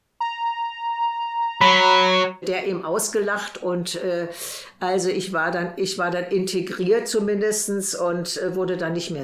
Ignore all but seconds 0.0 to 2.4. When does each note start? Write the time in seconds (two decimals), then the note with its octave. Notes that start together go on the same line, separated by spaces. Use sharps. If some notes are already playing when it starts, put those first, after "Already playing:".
0.20 A#5
1.61 F#3 B5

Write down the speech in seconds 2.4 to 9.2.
der ihm ausgelacht und äh, also ich war dann, ich war dann integriert zumindestens und äh, wurde dann nicht mehr